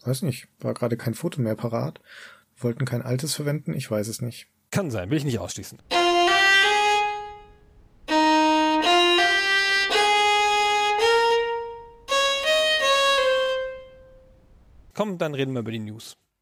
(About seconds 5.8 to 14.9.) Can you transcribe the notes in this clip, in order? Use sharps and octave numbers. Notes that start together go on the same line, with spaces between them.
F4
G4
G#4
D#4
F4
G4
G#4
A#4
C#5
D#5
C#5
C5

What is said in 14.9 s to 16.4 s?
Komm, dann reden wir über die News.